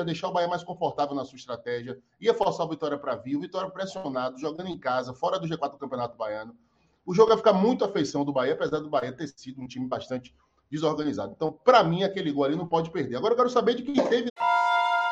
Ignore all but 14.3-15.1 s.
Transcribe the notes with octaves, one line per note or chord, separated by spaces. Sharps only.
F5 A#5 B5